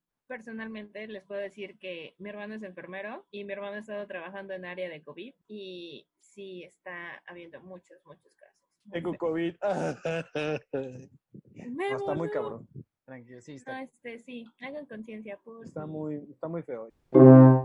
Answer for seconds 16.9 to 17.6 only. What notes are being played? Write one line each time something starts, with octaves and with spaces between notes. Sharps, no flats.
C3 D#4 G4 C5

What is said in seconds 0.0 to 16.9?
personalmente les puedo decir que mi hermano es enfermero y mi hermano ha estado trabajando en área de COVID y sí está habiendo muchos, muchos casos. tengo COVID. No, está muy cabrón. Tranquilo, sí, No, está. este, sí, hagan conciencia, por Está muy, está muy feo.